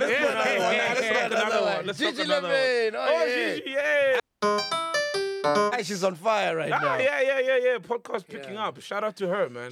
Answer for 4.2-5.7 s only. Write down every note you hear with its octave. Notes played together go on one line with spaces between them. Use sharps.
G#3
G5
E4
D5
G4
D3
G#3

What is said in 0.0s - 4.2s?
Let's do another one. Yeah. Let's Yeah. talk another one. Let's Gigi talk another Lamayne. Oh, Oh, yeah. Gigi, yes.